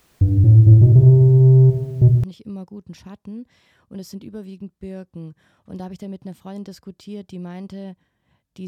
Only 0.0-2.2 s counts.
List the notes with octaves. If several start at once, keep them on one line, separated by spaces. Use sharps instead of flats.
G2
A2
A2
B2
C3
B2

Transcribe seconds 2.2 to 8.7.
nicht immer guten Schatten und es sind überwiegend Birken. Und da habe ich dann mit einer Freundin diskutiert, die meinte, die